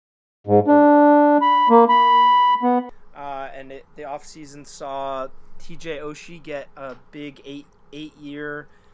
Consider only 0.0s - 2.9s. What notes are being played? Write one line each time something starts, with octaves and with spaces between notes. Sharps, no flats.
G#2
D4
B5
A#3
B5
B3